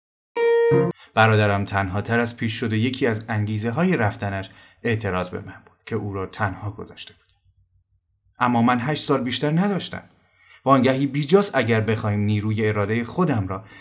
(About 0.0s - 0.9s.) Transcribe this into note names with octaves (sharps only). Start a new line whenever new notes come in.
A#4
C#3 F3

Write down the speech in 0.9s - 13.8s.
برادرم تنها تر از پیش شده یکی از انگیزه های رفتنش اعتراض به من بود که او را تنها گذاشته بود اما من هشت سال بیشتر نداشتم. وانگهی بیجاست اگر بخوایم نیروی اراده خودم را